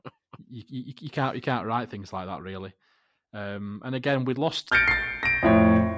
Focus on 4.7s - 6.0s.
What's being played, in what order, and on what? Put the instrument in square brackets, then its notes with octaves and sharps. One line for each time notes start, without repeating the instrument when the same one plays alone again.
[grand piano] F6 G6 A6 A#6 C#7 D7
A6 C7
A#6 D7
F2 A2 C#5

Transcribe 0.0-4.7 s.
you, you, you can't you can't write things like that really. Um, and again, we lost.